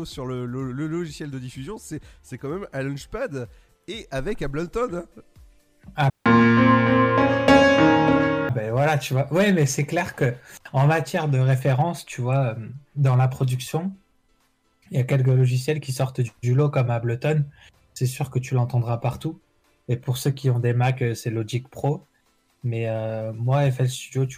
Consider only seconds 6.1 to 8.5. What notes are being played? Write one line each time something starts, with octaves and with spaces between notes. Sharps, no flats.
A#2
C4
C4
C#4
C#4
D#3
C#4